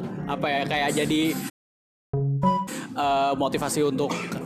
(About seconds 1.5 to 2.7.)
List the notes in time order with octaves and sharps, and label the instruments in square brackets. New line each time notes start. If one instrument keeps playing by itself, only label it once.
[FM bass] C#3
[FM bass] F#3 [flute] B5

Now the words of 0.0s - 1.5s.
apa ya kayak jadi